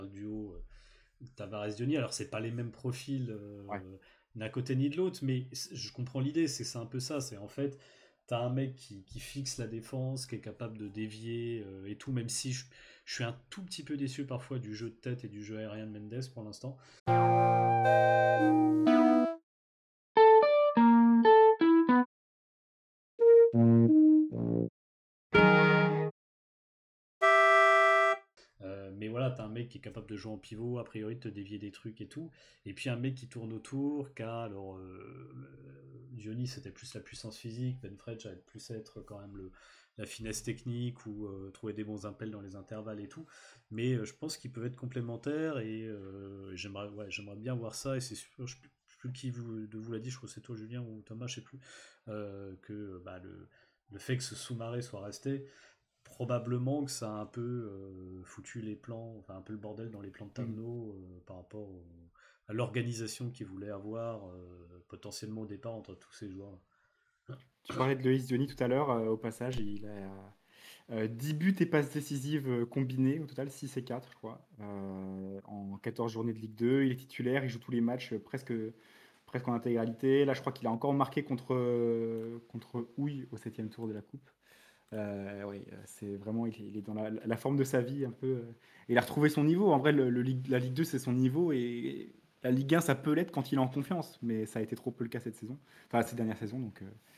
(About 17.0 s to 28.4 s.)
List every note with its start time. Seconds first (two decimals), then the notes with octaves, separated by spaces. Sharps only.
17.08 A#2 F3 G5
17.85 C5 D#5
18.39 D#4
18.87 B3 E4
20.17 A4
20.43 D5
20.77 A#3
21.25 A4
21.61 E4
21.89 B3
23.20 A#4
23.54 A#2
23.89 D#4
24.32 A#1
25.35 D#3 F3 F#3 G#4 A#4
27.22 G4 E5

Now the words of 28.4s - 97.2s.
Euh, mais voilà, t'as un mec qui est capable de jouer en pivot, a priori de te dévier des trucs et tout. Et puis un mec qui tourne autour, car alors euh, c'était plus la puissance physique, Ben Fred plus être quand même la finesse technique ou euh, trouver des bons impels dans les intervalles et tout. Mais je pense qu'ils peuvent être complémentaires et j'aimerais bien voir ça. Et c'est sûr, plus qui vous, de vous l'a dit, je crois que c'est toi Julien ou Thomas, je sais plus, que bah, le, le fait que ce sous-marin soit resté, probablement que ça a un peu euh, foutu les plans, enfin un peu le bordel dans les plans de Tamno mm. euh, par rapport à l'organisation qu'il voulait avoir euh, potentiellement au départ entre tous ces joueurs. Tu parlais de Loïs Diony tout à l'heure, au passage, il a 10 buts et passes décisives combinées, au total 6 et 4, je crois, en 14 journées de Ligue 2. Il est titulaire, il joue tous les matchs presque, presque en intégralité. Là, je crois qu'il a encore marqué contre, contre Houille au 7 tour de la Coupe. Euh, oui, euh, c'est vraiment, il est, dans la, forme de sa vie un peu. Euh, il a retrouvé son niveau. En vrai, le, la Ligue 2, c'est son niveau et la Ligue 1, ça peut l'être quand il est en confiance, mais ça a été trop peu le cas cette saison, enfin ces dernières saisons, donc,